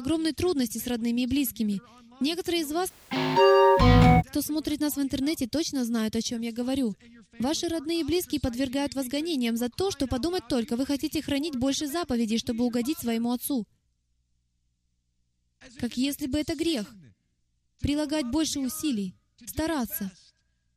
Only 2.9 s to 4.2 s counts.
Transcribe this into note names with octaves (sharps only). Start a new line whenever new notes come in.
C4 F#4
G4 C#5 A#5
G#1 E3 B3 C6
A#1 D#2 F#5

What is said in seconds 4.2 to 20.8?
кто смотрит нас в интернете, точно знают, о чем я говорю. Ваши родные и близкие подвергают вас гонениям за то, что подумать только, вы хотите хранить больше заповедей, чтобы угодить своему отцу. Как если бы это грех. Прилагать больше усилий стараться.